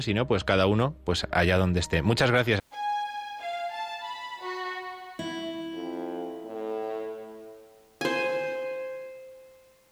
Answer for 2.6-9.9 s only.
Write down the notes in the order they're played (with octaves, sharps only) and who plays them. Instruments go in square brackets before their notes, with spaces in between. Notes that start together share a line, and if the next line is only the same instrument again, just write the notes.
[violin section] G#5
F5
A5
B5
F#4
[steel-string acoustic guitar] E4
[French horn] F2
A2
[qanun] C5 G#5